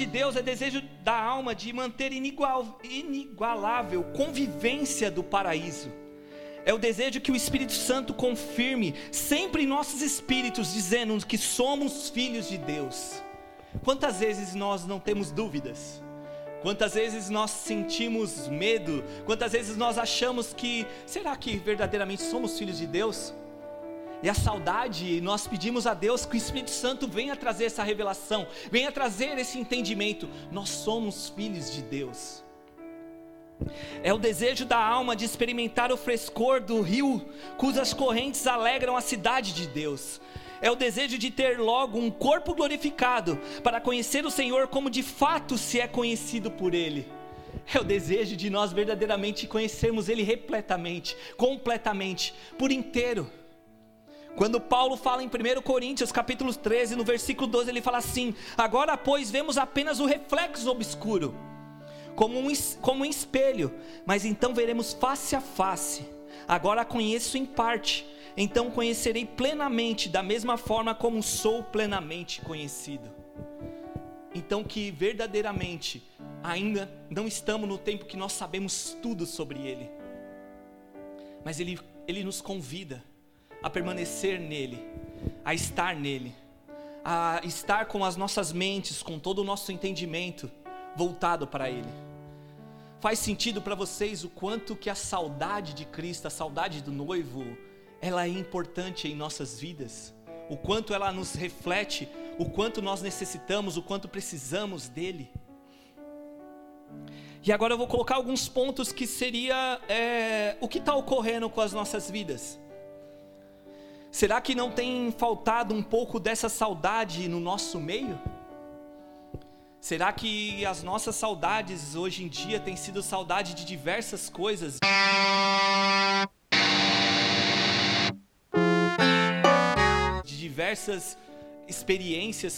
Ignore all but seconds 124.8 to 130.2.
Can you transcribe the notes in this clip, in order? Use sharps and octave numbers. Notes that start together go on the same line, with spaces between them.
G3
G2 A#2
F3 E4 F4 G#4
F3 A3 C4 A4 F#6 G#6
B3 C#4 D5
C#2 F#3 G#4